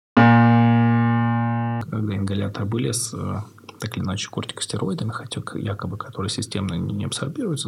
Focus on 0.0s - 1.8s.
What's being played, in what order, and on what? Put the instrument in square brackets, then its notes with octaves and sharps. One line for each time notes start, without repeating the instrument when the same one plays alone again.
[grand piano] A#2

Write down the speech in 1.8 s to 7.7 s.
когда ингаляторы были с так или иначе кортикостероидами, хотя якобы, которые системно не абсорбируются